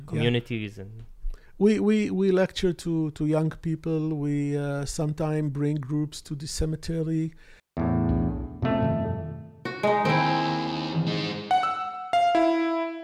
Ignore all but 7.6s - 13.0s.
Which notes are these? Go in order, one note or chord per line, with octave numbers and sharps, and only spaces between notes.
E2 A2
B1 E3 D4
F2 B2 A3 B3 C#4
G2 B2 D#3
F#4
G#3 D#4
D#2 C4 E4
G#3 D#4
F#5
E6
F5
E4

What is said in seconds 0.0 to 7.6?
Communities yeah. and we, we, we lecture to, to young people. We uh, sometimes bring groups to the cemetery